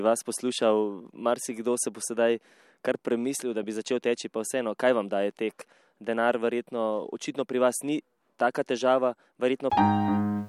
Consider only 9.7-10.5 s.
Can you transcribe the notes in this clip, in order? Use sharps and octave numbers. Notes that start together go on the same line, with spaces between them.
G#5
G#2 G5 A#5
G#2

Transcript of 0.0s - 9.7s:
vas poslušal, marsikdo se bo sedaj kar premislil, da bi začel teči, pa vseeno, kaj vam daje tek? Denar verjetno, očitno pri vas ni taka težava, verjetno